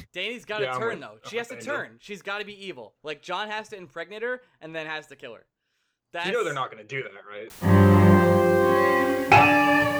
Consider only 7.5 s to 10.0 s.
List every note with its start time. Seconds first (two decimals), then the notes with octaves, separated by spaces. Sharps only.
7.64 G2 F3 F#3 F4 G4 C5
8.66 C#4
9.32 D3 D5 G#5 D#7 E7